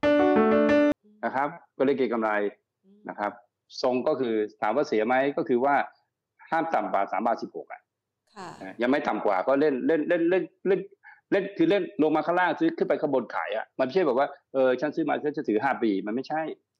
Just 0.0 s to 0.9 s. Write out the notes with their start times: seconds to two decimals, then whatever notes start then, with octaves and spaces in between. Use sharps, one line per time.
0.03 D4
0.19 F#4
0.36 A3
0.51 D4
0.69 D4